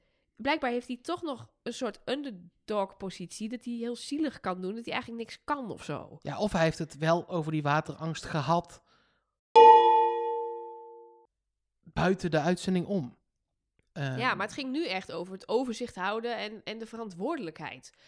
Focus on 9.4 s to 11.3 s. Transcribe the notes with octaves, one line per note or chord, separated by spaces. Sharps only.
F4 A#4 A5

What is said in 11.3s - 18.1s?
buiten de uitzending om. Eh, Ja, maar het ging nu echt over het overzicht houden en, en de verantwoordelijkheid.